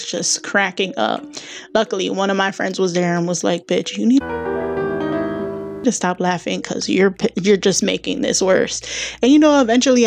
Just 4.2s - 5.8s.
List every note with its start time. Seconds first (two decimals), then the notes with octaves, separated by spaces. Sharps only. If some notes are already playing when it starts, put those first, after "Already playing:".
Already playing: E2 B4
4.29 A#4
4.44 E2 G4
4.55 E4
4.61 G4
4.76 G#1 G4
4.89 E4
5.00 D#4
5.08 G#1 E4
5.39 G3